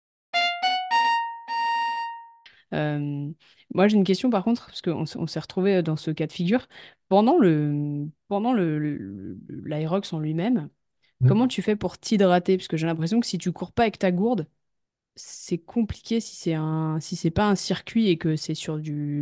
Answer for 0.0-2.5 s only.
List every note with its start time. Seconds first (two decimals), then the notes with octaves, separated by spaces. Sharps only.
0.34 F5
0.63 F#5
0.91 A#5
1.48 A#5